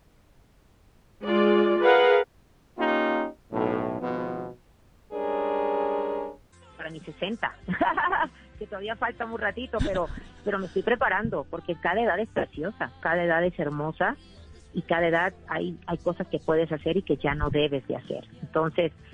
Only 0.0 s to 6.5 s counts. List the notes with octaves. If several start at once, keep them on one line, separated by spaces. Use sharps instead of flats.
G#3 F4 D5
G#4 A#4 B4 F5 F#5
A#3 C#4 D#4 F4 G4
B1 A2
G#1 B2 F3 B3
G3 G#3 C#4 D4 G#4 A#4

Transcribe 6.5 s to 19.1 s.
para mis 60, que todavía falta un ratito, pero, pero me estoy preparando, porque cada edad es preciosa, cada edad es hermosa y cada edad hay, hay cosas que puedes hacer y que ya no debes de hacer. Entonces,